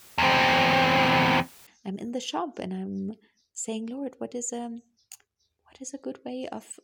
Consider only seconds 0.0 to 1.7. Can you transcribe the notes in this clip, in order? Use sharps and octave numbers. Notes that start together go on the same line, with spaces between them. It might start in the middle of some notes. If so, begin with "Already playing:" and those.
E2 C4